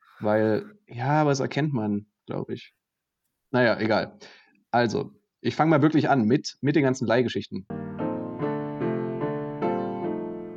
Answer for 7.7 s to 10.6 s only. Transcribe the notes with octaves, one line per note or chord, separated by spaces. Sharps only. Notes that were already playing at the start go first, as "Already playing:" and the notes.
Already playing: G2 D#3 A#3
A#2 F3 C4 D#4 A4
D3 A3 D4 A4
C3 F3 A3
D3 A3 D4
A#2 G3 C4 F4 A4
F3 A3 D#4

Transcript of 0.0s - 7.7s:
Weil, ja, aber das erkennt man, glaube ich. Naja, egal. Also, ich fange mal wirklich an mit, mit den ganzen Leihgeschichten.